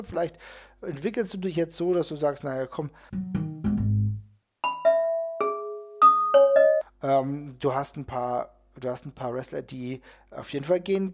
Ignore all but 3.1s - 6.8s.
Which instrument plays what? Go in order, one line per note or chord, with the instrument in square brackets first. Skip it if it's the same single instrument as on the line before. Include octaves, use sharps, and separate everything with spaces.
[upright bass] F#3
D#3
G#3 B3
G#1
[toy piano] B5
E5
G#4
D#6
C#5
D#5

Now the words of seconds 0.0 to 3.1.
Vielleicht entwickelst du dich jetzt so, dass du sagst, naja, komm,